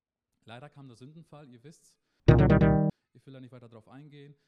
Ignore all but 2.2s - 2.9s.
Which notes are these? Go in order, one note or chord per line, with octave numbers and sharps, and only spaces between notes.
C2 A#2 D#3
D3 F#3
D#3 G3
D#3 G3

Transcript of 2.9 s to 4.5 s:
ich will da nicht weiter darauf eingehen.